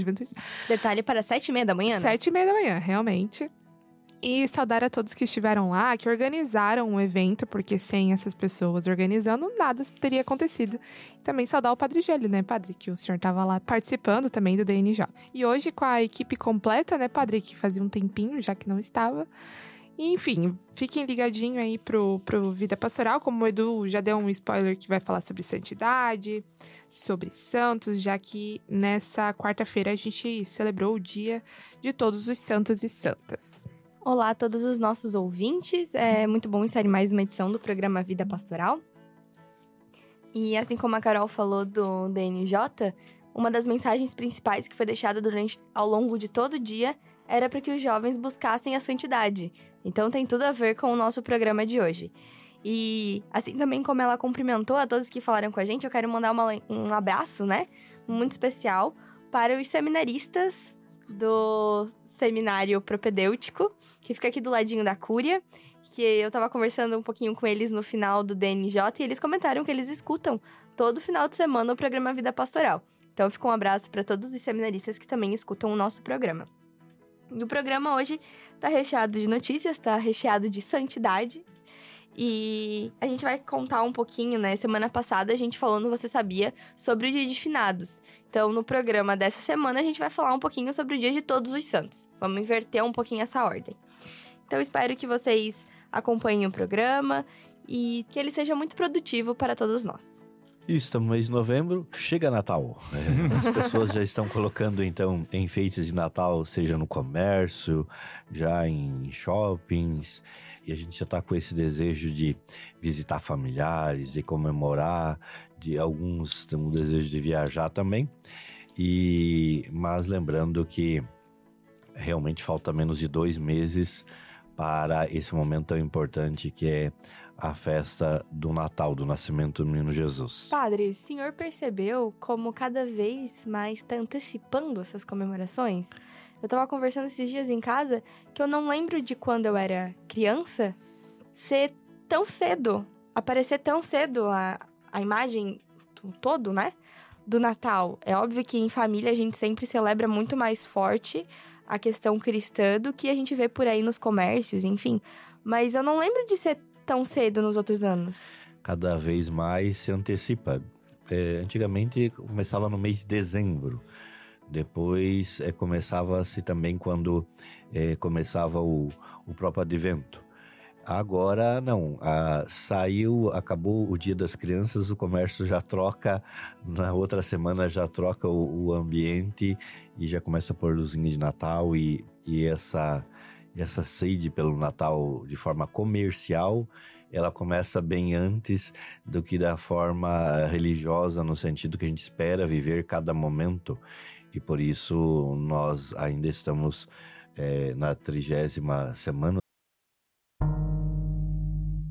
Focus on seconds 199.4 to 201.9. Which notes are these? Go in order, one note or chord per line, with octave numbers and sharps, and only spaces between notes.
G1 D3 D#3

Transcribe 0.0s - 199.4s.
juventude. Detalhe para sete e meia da manhã, né? Sete e meia da manhã, realmente. E saudar a todos que estiveram lá, que organizaram o evento, porque sem essas pessoas organizando, nada teria acontecido. E também saudar o Padre Gélio, né, Padre? Que o senhor estava lá participando também do DNJ. E hoje, com a equipe completa, né, Padre? Que fazia um tempinho já que não estava. E, enfim, fiquem ligadinho aí pro, pro Vida Pastoral, como o Edu já deu um spoiler que vai falar sobre santidade, sobre santos, já que nessa quarta-feira a gente celebrou o dia de todos os santos e santas. Olá a todos os nossos ouvintes, é muito bom estar em mais uma edição do programa Vida Pastoral. E assim como a Carol falou do DNJ, uma das mensagens principais que foi deixada durante ao longo de todo o dia era para que os jovens buscassem a santidade. Então tem tudo a ver com o nosso programa de hoje. E assim também como ela cumprimentou a todos que falaram com a gente, eu quero mandar uma, um abraço, né, muito especial para os seminaristas do seminário propedêutico, que fica aqui do ladinho da Cúria, que eu tava conversando um pouquinho com eles no final do DNJ e eles comentaram que eles escutam todo final de semana o programa Vida Pastoral. Então fica um abraço para todos os seminaristas que também escutam o nosso programa. E o programa hoje tá recheado de notícias, tá recheado de santidade, e a gente vai contar um pouquinho, né? Semana passada a gente falou no Você Sabia sobre o Dia de Finados. Então, no programa dessa semana, a gente vai falar um pouquinho sobre o Dia de Todos os Santos. Vamos inverter um pouquinho essa ordem. Então, espero que vocês acompanhem o programa e que ele seja muito produtivo para todos nós. Estamos no mês de novembro, chega Natal. É, as pessoas já estão colocando então enfeites de Natal, seja no comércio, já em shoppings, e a gente já está com esse desejo de visitar familiares, de comemorar, de alguns têm um desejo de viajar também. E mas lembrando que realmente falta menos de dois meses para esse momento tão importante que é a festa do Natal, do nascimento do menino Jesus. Padre, o senhor percebeu como cada vez mais está antecipando essas comemorações? Eu tava conversando esses dias em casa que eu não lembro de quando eu era criança ser tão cedo, aparecer tão cedo a, a imagem todo, né? Do Natal. É óbvio que em família a gente sempre celebra muito mais forte a questão cristã do que a gente vê por aí nos comércios, enfim. Mas eu não lembro de ser tão cedo nos outros anos. Cada vez mais se antecipa. É, antigamente começava no mês de dezembro. Depois é, começava-se também quando é, começava o, o próprio advento. Agora não, ah, saiu, acabou o Dia das Crianças, o comércio já troca, na outra semana já troca o, o ambiente e já começa a pôr luzinha de Natal e, e essa essa sede pelo Natal de forma comercial, ela começa bem antes do que da forma religiosa, no sentido que a gente espera viver cada momento. E por isso nós ainda estamos é, na trigésima semana